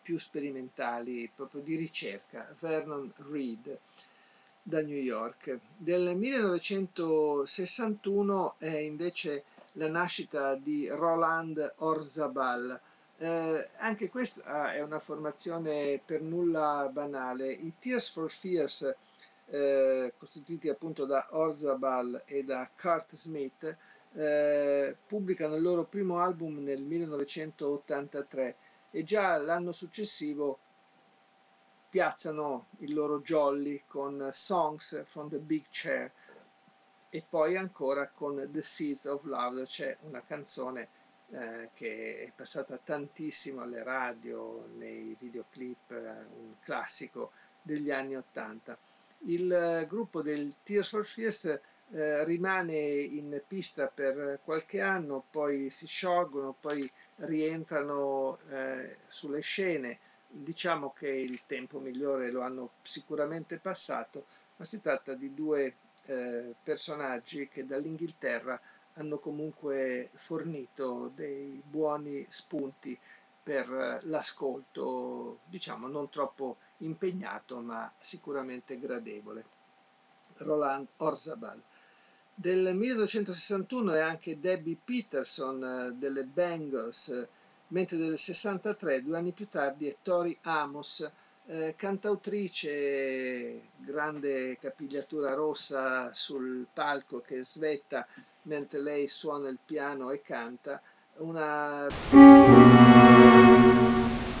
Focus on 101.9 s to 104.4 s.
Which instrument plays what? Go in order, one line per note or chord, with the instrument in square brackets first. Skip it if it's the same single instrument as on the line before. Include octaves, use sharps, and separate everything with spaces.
[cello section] C#4 G4
[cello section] B2 [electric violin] A#3 F#4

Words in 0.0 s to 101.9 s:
più sperimentali, proprio di ricerca, Vernon Reed da New York. Del 1961 è invece la nascita di Roland Orzabal. Eh, anche questa è una formazione per nulla banale. I Tears for Fears, eh, costituiti appunto da Orzabal e da Kurt Smith, eh, pubblicano il loro primo album nel 1983 e già l'anno successivo piazzano il loro jolly con Songs from the Big Chair e poi ancora con The Seeds of Love, c'è una canzone eh, che è passata tantissimo alle radio, nei videoclip, eh, un classico degli anni Ottanta. Il eh, gruppo del Tears for Fears eh, rimane in pista per qualche anno, poi si sciolgono, poi rientrano eh, sulle scene diciamo che il tempo migliore lo hanno sicuramente passato, ma si tratta di due eh, personaggi che dall'Inghilterra hanno comunque fornito dei buoni spunti per l'ascolto, diciamo non troppo impegnato, ma sicuramente gradevole. Roland Orzabal. Del 1961 è anche Debbie Peterson eh, delle Bangles, mentre del 63, due anni più tardi, è Tori Amos, eh, cantautrice, grande capigliatura rossa sul palco che svetta mentre lei suona il piano e canta, una